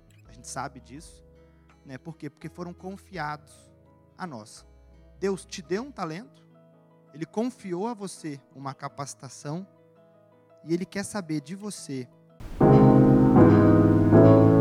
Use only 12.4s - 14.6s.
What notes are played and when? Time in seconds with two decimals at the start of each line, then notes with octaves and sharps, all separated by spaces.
12.60 C#2 C3 D#3 G#3 C4
13.36 G#2 E3 G#3 B3 D#4
14.12 A2 E3 A3 C#4 E4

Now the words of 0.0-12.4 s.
a gente sabe disso, né? Por quê? Porque foram confiados a nós. Deus te deu um talento, Ele confiou a você uma capacitação e Ele quer saber de você